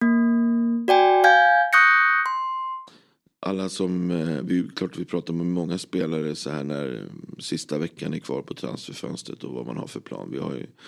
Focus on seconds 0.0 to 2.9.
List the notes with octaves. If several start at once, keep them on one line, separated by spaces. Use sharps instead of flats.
A#3
F#4 D5 G5 G#5
F5 G#5 G6 G#6
C#6 D#6 F#6 G6 A#6 C#7
C6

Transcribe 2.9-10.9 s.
alla som, eh, vi, klart vi pratar med många spelare så här när sista veckan är kvar på transferfönstret och vad man har för plan. Vi har ju